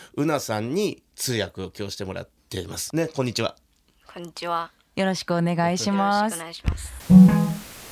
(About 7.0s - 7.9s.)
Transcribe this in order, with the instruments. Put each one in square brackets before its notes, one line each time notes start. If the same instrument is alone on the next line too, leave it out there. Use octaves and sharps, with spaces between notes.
[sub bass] E3 [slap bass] F#3
[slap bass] G#3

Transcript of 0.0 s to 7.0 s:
うなさんに通訳を今日してもらっています。ねこんにちは。こんにちは。よろしくお願いしよろますしくお願いします。